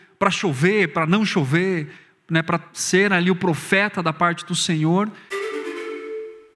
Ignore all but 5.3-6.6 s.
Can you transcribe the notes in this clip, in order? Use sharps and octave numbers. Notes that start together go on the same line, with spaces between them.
G4
A4
D4
F4
A4